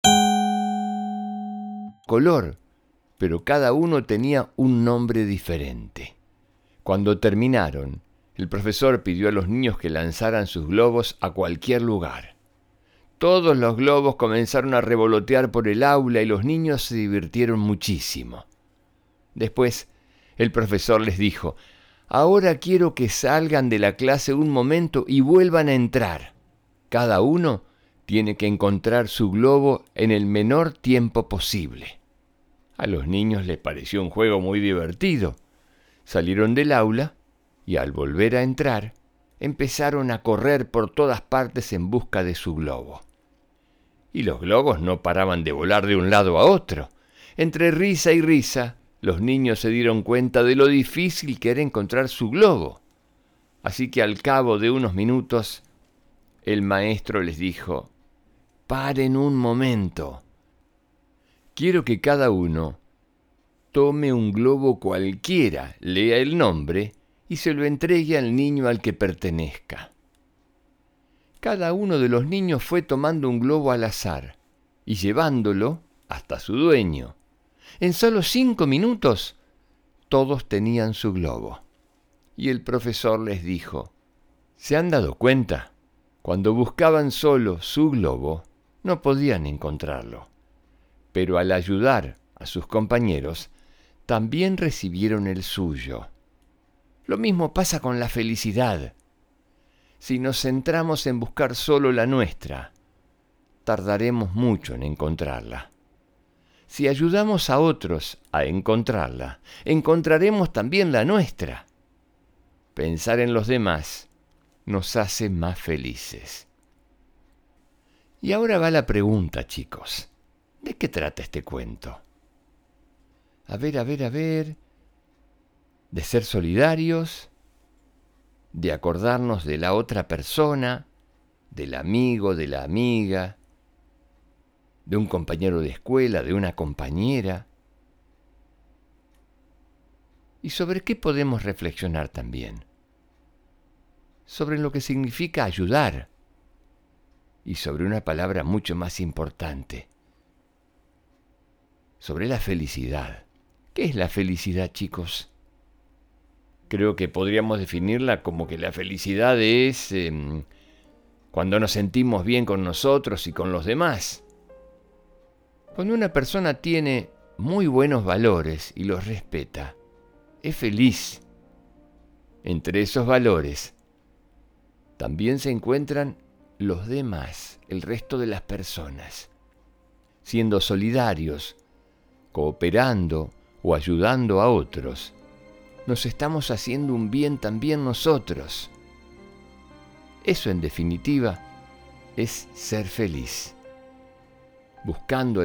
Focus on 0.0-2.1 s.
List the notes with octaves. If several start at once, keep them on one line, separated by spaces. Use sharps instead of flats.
G#3 F#5 G5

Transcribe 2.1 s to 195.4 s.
color, pero cada uno tenía un nombre diferente. Cuando terminaron, el profesor pidió a los niños que lanzaran sus globos a cualquier lugar. Todos los globos comenzaron a revolotear por el aula y los niños se divirtieron muchísimo. Después, el profesor les dijo, ahora quiero que salgan de la clase un momento y vuelvan a entrar. Cada uno tiene que encontrar su globo en el menor tiempo posible. A los niños les pareció un juego muy divertido. Salieron del aula y al volver a entrar, empezaron a correr por todas partes en busca de su globo. Y los globos no paraban de volar de un lado a otro. Entre risa y risa, los niños se dieron cuenta de lo difícil que era encontrar su globo. Así que al cabo de unos minutos, el maestro les dijo, paren un momento. Quiero que cada uno tome un globo cualquiera, lea el nombre y se lo entregue al niño al que pertenezca. Cada uno de los niños fue tomando un globo al azar y llevándolo hasta su dueño. En solo cinco minutos todos tenían su globo. Y el profesor les dijo, ¿se han dado cuenta? Cuando buscaban solo su globo, no podían encontrarlo. Pero al ayudar a sus compañeros, también recibieron el suyo. Lo mismo pasa con la felicidad. Si nos centramos en buscar solo la nuestra, tardaremos mucho en encontrarla. Si ayudamos a otros a encontrarla, encontraremos también la nuestra. Pensar en los demás nos hace más felices. Y ahora va la pregunta, chicos. ¿De qué trata este cuento? A ver, a ver, a ver. De ser solidarios, de acordarnos de la otra persona, del amigo, de la amiga, de un compañero de escuela, de una compañera. ¿Y sobre qué podemos reflexionar también? sobre lo que significa ayudar y sobre una palabra mucho más importante, sobre la felicidad. ¿Qué es la felicidad, chicos? Creo que podríamos definirla como que la felicidad es em, cuando nos sentimos bien con nosotros y con los demás. Cuando una persona tiene muy buenos valores y los respeta, es feliz. Entre esos valores también se encuentran los demás, el resto de las personas, siendo solidarios, cooperando o ayudando a otros. Nos estamos haciendo un bien también nosotros. Eso en definitiva es ser feliz. Buscando